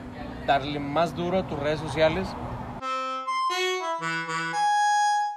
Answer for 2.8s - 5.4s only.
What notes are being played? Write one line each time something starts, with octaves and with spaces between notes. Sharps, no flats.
C4
C6
F#4
E4
E3
E3
G#5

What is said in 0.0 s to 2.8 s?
darle más duro a tus redes sociales